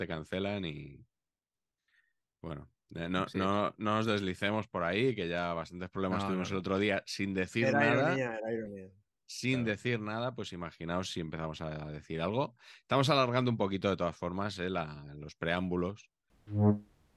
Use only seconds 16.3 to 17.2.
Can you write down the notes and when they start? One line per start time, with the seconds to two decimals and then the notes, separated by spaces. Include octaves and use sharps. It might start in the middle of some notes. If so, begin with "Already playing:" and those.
16.49 G#2